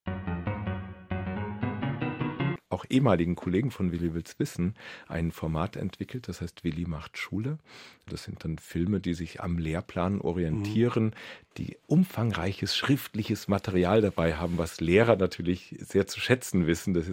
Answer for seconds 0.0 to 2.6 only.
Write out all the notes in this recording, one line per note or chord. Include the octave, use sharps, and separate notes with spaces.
F#2
F2
G#2
F#2
F#2
F#2
G#2
G#2 B2
A#2 C#3
B2 D#3
B2 D#3
C#3 F3